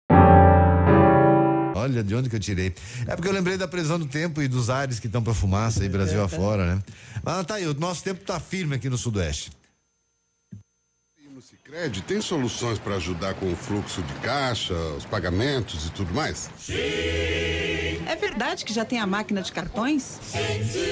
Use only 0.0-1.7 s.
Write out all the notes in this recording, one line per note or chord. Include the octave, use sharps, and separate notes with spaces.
F2 D3 G3 C#4 G4
C#3 E3 G3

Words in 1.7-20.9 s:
Olha de onde que eu tirei. É porque eu lembrei da previsão do tempo e dos ares que estão pra fumaça aí, Brasil afora, né? Mas tá aí, o nosso tempo tá firme aqui no Sudoeste. No Sicredi tem soluções para ajudar com o fluxo de caixa, os pagamentos e tudo mais? É verdade que já tem a máquina de cartões?